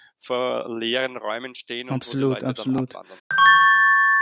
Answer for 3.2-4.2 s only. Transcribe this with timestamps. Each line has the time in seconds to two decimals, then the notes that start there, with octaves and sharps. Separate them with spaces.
3.31 G6
3.38 C#6
3.46 A6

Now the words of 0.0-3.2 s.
vor leeren Räumen stehen und absolut, so absolut.